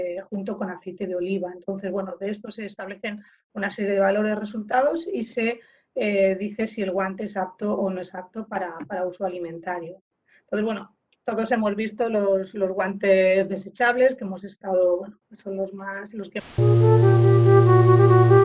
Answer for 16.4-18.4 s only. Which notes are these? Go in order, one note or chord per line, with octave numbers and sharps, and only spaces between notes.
A#2 G#4
A4
G4
G4
G4
F#4
F#4
G4
F#4
G4